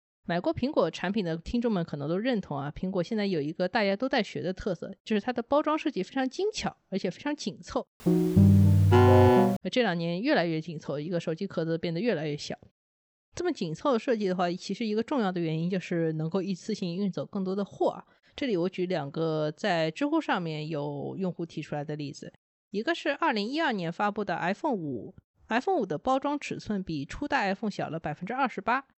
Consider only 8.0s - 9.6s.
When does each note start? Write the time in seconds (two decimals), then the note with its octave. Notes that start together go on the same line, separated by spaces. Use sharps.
8.06 F3 D#4 F#4
8.36 G2 D#3 G3
8.63 D#3 D4
8.92 B2 G5 C6 F6
9.08 C5 D#5 G#5
9.36 G3 C#5 F5